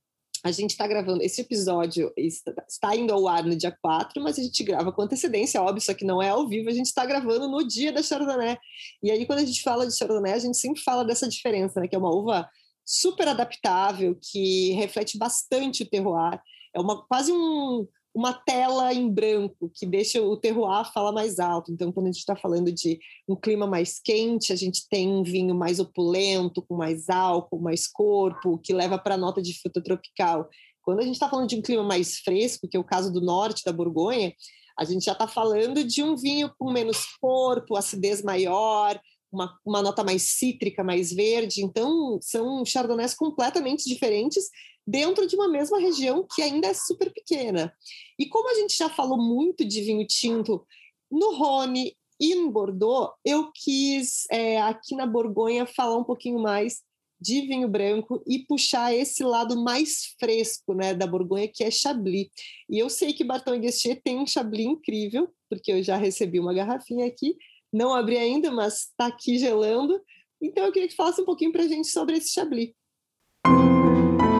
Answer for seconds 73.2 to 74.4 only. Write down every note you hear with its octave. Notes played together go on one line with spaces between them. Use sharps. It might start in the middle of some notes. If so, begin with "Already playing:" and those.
F2 C3 E3 B3 C6
F2 E3 B3
B2 A3 B5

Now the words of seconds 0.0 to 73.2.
a gente está gravando, esse episódio está indo ao ar no dia 4, mas a gente grava com antecedência, óbvio, só que não é ao vivo, a gente está gravando no dia da Chardonnay. E aí, quando a gente fala de Chardonnay, a gente sempre fala dessa diferença, né? Que é uma uva super adaptável, que reflete bastante o terroir. É uma, quase um, uma tela em branco que deixa o terroir falar mais alto. Então, quando a gente está falando de um clima mais quente, a gente tem um vinho mais opulento, com mais álcool, mais corpo, que leva para a nota de fruta tropical. Quando a gente está falando de um clima mais fresco, que é o caso do norte da Borgonha, a gente já está falando de um vinho com menos corpo, acidez maior, uma, uma nota mais cítrica, mais verde. Então, são chardonnays completamente diferentes dentro de uma mesma região que ainda é super pequena. E como a gente já falou muito de vinho tinto no Rhône e no Bordeaux, eu quis é, aqui na Borgonha falar um pouquinho mais de vinho branco e puxar esse lado mais fresco né, da Borgonha, que é Chablis. E eu sei que Bartão Guestier tem um Chablis incrível, porque eu já recebi uma garrafinha aqui, não abri ainda, mas está aqui gelando. Então eu queria que falasse um pouquinho para a gente sobre esse Chablis.